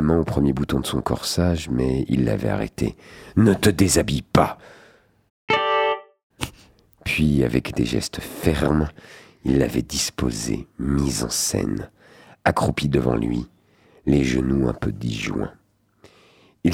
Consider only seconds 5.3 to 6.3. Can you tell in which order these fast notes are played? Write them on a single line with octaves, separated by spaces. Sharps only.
A4 D5 G4